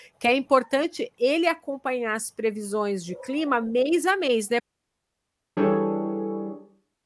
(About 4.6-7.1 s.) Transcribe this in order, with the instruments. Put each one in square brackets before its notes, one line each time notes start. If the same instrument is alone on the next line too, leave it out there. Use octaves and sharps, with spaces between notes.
[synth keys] E3 G3 D4 G#4 A4 C#5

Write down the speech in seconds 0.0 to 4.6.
que é importante ele acompanhar as previsões de clima mês a mês, né?